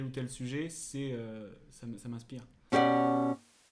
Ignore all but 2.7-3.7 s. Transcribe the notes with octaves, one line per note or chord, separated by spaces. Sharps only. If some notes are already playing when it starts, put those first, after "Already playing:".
B2 C#4 G4 G#4 D5 F#5